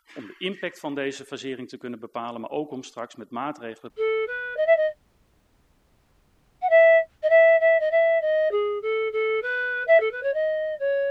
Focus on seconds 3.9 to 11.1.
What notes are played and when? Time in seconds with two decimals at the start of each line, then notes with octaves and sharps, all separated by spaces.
3.97 A4
4.27 B4
4.57 D#5
4.66 E5
4.76 D#5
6.62 F#5
6.69 E5
7.22 D#5
7.29 E5
7.60 E5
7.79 D#5
7.91 E5
8.21 D#5
8.51 G#4
8.82 A4
9.12 A4
9.42 B4
9.87 E5
10.00 A4
10.11 B4
10.22 C#5
10.34 D#5
10.79 C#5